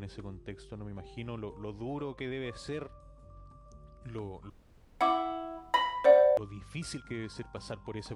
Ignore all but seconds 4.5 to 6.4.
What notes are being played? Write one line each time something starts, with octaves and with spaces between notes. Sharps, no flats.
E4 F#5 D6
B5 A#6
C5 D5 F#5